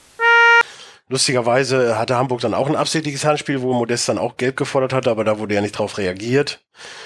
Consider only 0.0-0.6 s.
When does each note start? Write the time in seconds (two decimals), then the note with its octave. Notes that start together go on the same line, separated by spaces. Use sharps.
0.22 A#4